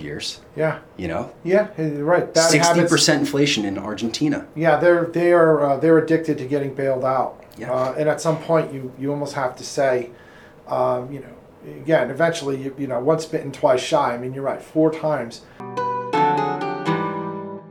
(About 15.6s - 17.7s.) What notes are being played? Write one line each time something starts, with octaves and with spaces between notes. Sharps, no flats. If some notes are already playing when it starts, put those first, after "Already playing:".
Already playing: B2 G3
B4
F2 D3 F#3 A4
G#4
G4
G#2 E3 G3